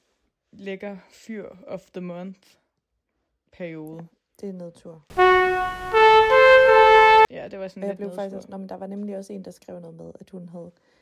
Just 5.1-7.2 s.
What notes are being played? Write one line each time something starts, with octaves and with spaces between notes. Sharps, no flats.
F#4
A4
C5
A4